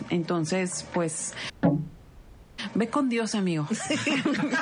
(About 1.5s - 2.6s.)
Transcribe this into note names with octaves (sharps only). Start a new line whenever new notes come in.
D3 E3 F3 C#4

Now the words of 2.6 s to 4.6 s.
ve con Dios, amigo.